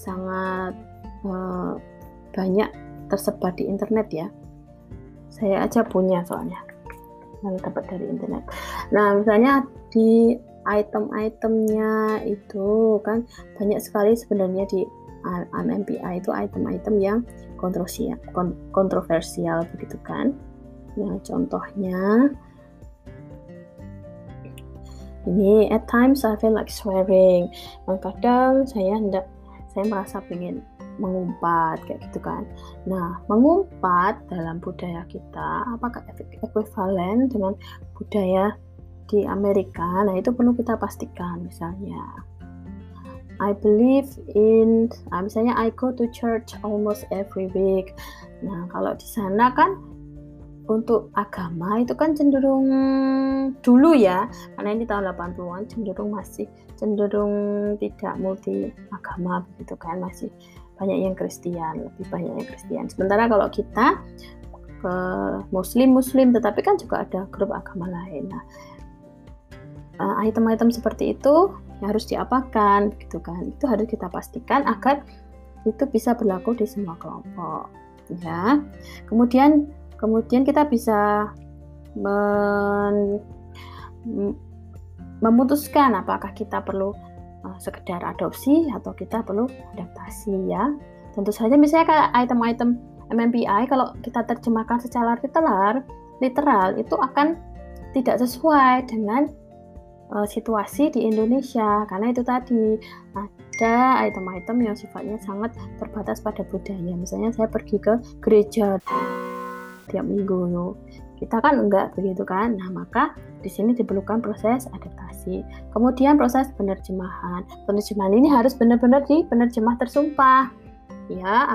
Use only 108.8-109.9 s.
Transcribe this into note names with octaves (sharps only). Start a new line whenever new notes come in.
F#3 B3 A#5 C6 C#6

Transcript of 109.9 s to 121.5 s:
tiap minggu, kita kan enggak begitu kan? Nah, maka di sini diperlukan proses adaptasi. Kemudian proses penerjemahan. Penerjemahan ini harus benar-benar di penerjemah tersumpah ya